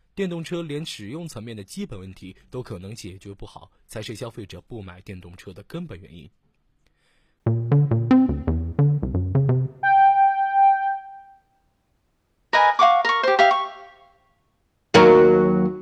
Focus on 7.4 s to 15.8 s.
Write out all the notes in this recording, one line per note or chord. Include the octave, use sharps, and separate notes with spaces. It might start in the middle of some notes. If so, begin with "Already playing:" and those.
A#2
D3
A#2
C4
D2
E2
D3
C2
F#2
C#3
C3
G5
A#4 B4 D#5 G#5
F5 F#5 C#6 D6
A#4 C#6
G4 C5
G4 E5 F5
C#6
D#2 F#3 A#4